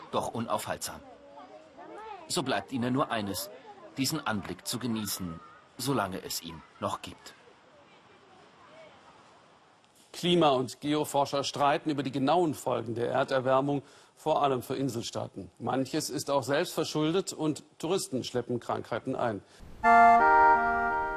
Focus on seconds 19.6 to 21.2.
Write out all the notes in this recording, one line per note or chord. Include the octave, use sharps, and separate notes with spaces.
A#3 F5 A5
D#4 G4 A#4
A#3
D#4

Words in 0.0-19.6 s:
doch unaufhaltsam. So bleibt ihnen nur eines, diesen Anblick zu genießen, solange es ihn noch gibt. Klima- und Geoforscher streiten über die genauen Folgen der Erderwärmung, vor allem für Inselstaaten. Manches ist auch selbst verschuldet und Touristen schleppen Krankheiten ein.